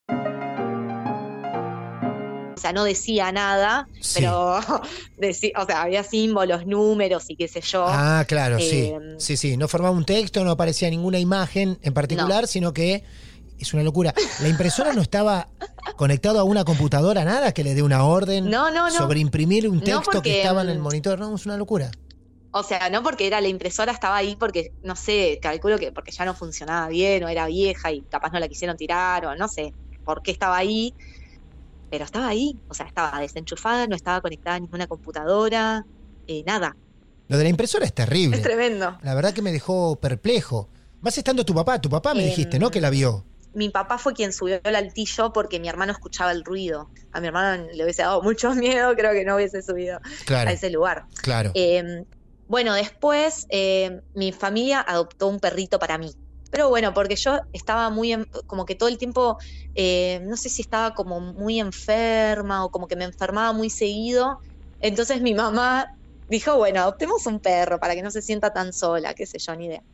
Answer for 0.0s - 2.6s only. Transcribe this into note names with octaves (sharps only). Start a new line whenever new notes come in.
C#3 G#3 F5
D#5
F5
A#2 G3 A#3 G5
G5
C#3 G#3 G#5
F5
A#2 F3 A#3 G5
C#3 G#3 F5